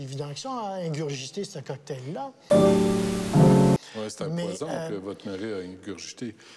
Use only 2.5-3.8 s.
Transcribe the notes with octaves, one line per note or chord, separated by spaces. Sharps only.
A2 F#3 A3 D4 G4 D5
C#3 F#3 A3 C4